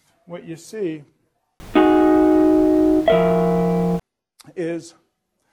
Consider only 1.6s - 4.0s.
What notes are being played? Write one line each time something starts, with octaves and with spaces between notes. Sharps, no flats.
D#4 F#4 G#4
F3 A#4 E5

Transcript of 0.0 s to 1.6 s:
what you see